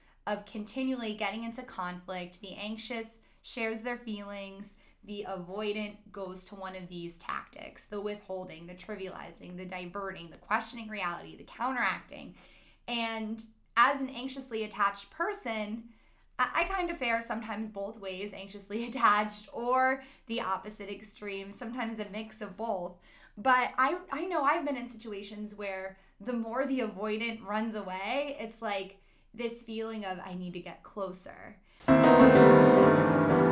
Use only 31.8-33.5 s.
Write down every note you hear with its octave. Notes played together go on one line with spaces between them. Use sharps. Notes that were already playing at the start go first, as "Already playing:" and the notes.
D#2 C4 E4
D#3 B3 D#4
D#2 A3 C4
D#3 G3 B3
D#2
D#3
G3
G2 A3
E3
G2
E3 G3 B3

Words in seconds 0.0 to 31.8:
of continually getting into conflict the anxious shares their feelings the avoidant goes to one of these tactics the withholding, the trivializing, the diverting, the questioning reality, the counteracting. And as an anxiously attached person, I kind of fare sometimes both ways, anxiously attached or the opposite extreme, sometimes a mix of both. But I, I know I've been in situations where the more the avoidant runs away, it's like this feeling of I need to get closer.